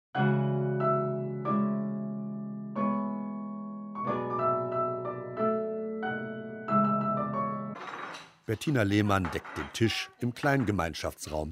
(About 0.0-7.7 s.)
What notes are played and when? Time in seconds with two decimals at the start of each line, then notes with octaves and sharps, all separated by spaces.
0.15 C#3 E3 G#3 D4 F#4 F#5 F#6
0.80 E5 E6
1.45 G#3 C#4 E4 D5 D6
2.75 G#3 B3 E4 C#5 C#6
3.95 C#6
4.04 B2 F#3 B3 D4 G#4 D5 D6
4.30 D6
4.39 E5 E6
4.71 E5 E6
5.05 D5 D6
5.37 A3 D4 A4 E5 E6
6.03 F#5 F#6
6.68 C#3 E3 G#3 E5 E6
6.84 E5 E6
7.00 E5 E6
7.17 D5 D6
7.33 C#5 C#6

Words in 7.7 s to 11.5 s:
Bettina Lehmann deckt den Tisch im kleinen Gemeinschaftsraum